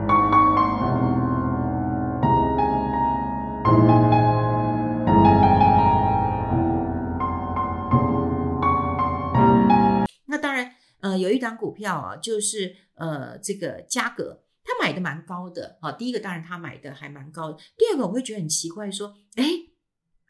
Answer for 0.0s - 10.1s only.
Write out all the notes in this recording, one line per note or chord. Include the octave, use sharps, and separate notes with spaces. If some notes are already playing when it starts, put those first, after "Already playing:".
Already playing: G#1 G#2 E3
C#6
C#6
C6
E1 E2 C3
C#2 C3 E3 G#3 A#5
G#5
A#5
A#1 G#2 E3 G#3 C6
G#5
G#5
G1 F2 E3 G#3 A#5
G#5
G5
G#5
A#5
F1 E2 E3
C6
C6
F1 E2 C#3 C6
C#6
C6
C2 A#2 G3 A#5
G#5